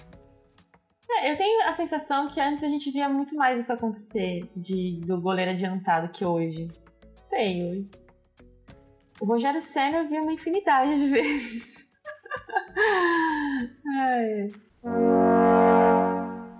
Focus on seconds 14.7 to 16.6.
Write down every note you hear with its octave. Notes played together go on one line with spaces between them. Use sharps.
F#2 A#3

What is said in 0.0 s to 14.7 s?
É, eu tenho a sensação que antes a gente via muito mais isso acontecer de, do goleiro adiantado que hoje. Não sei. O Rogério Senna eu vi uma infinidade de vezes. Ai.